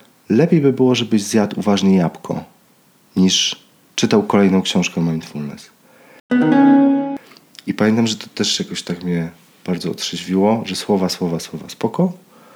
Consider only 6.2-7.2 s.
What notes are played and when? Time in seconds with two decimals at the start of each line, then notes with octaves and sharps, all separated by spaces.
6.31 B3
6.42 D#3
6.52 C#4